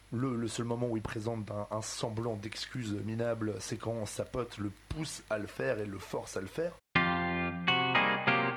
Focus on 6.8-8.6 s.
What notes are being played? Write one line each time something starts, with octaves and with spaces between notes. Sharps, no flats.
F2 F4 G4
C3 F#4
G3 A#3 C4 D#4 G#4
C3 F#3 A#3 F4 G4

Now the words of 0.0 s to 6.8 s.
le, seul moment où il présente un, semblant d'excuse minable, c'est quand sa pote le pousse à le faire et le force à le faire.